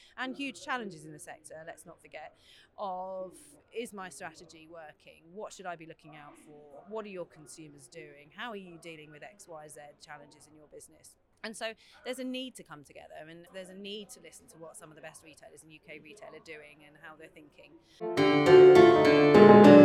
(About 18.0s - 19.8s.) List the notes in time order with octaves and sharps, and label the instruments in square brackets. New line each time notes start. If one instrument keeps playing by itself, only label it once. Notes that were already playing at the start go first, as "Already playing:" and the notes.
Already playing: [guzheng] F3 A3
[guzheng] D3 [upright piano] G4
[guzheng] F3 [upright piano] F#4
[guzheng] A3 [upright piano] F4
[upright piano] D#4
[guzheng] D3
[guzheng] A#2 [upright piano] G#3
[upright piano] G#3
[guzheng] F#3 [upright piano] D4